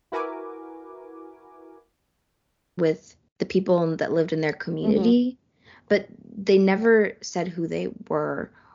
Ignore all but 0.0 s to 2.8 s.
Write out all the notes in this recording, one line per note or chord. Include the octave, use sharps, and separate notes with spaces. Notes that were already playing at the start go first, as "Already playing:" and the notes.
E4 F#4 A#4 B4 G#5 D6